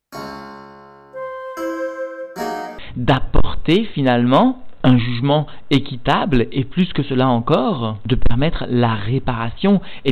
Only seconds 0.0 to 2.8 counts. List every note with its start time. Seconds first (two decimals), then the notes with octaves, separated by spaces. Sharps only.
0.13 C#2 C#4
1.13 C5
1.57 E4
2.36 F#3 A#3 D#4 G#4